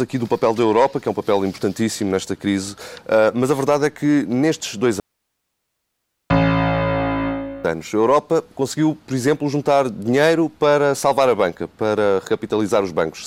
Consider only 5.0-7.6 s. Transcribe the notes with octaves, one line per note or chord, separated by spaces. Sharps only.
A1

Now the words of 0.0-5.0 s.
aqui do papel da Europa, que é um papel importantíssimo nesta crise, uh, mas a verdade é que nestes dois